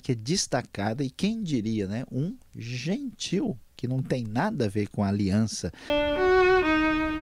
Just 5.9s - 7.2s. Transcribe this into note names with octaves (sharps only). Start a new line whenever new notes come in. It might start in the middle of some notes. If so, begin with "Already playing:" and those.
Already playing: D4
F#4
D#4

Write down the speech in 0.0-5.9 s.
que é destacada e quem diria, né, um gentil que não tem nada a ver com a aliança